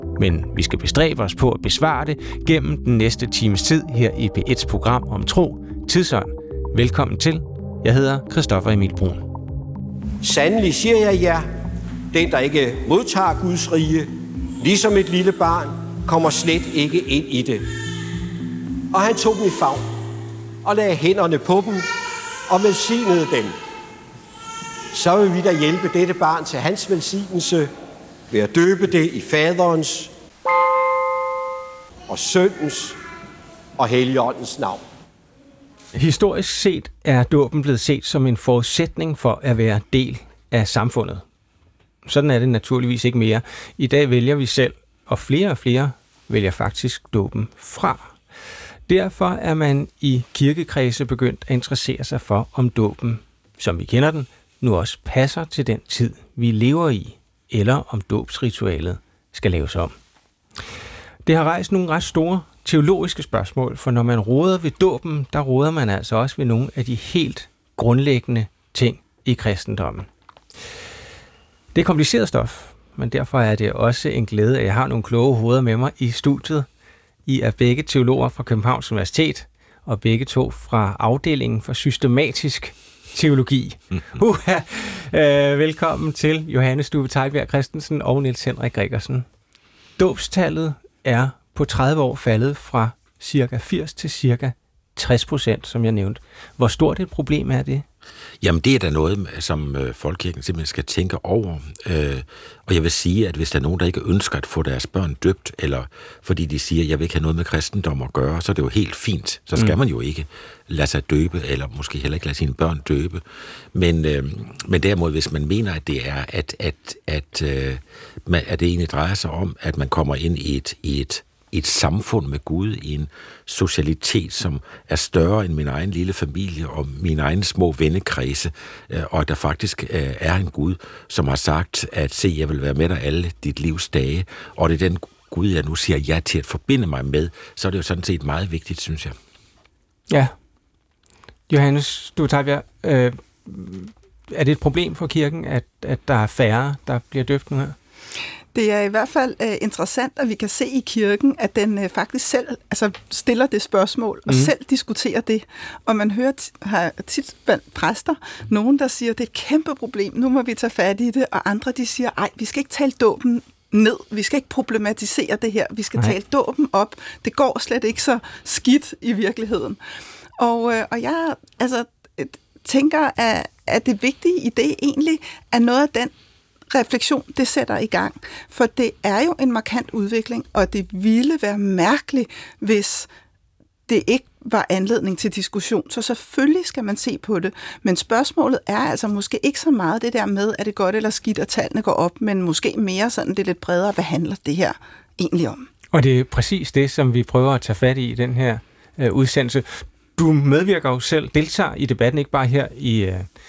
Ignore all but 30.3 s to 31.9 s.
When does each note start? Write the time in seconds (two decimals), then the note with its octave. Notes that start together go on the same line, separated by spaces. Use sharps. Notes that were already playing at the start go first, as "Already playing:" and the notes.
30.45 C5 A5 C6 D#6 C7